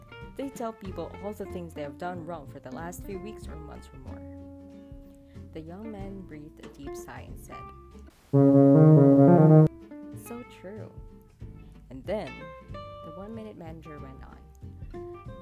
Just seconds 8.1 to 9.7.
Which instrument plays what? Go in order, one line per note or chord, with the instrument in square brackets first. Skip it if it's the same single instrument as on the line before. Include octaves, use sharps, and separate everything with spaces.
[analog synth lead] C#3
C#3
D#3
C#3
C#3
F3
D#3
D#3